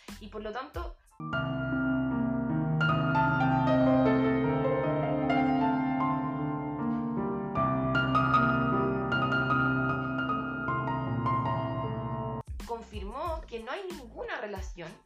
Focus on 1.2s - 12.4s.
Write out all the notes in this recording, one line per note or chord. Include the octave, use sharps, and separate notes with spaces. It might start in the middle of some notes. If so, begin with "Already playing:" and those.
Already playing: D#3 A#3 D6
C2 F6
C3
A#3
D#3
F6
C2 D#6
A5
C3
G5
C4 D#5
C5
A3 A4
A4
D2 A#4
C5
D3 D#5
F5
C4 G5
F5
G5
A3 A5
D2 C6
D3
A#3
G3
C2 D6
C3 F6
D#6
A#3 D#6
G3
C2 F6
D#6
F6
C3 D#6
C2 D#6
F6
A3 D#6
C2 C6
A#5
A#2
C6
C2 A#5
A3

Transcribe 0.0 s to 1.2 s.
y por lo tanto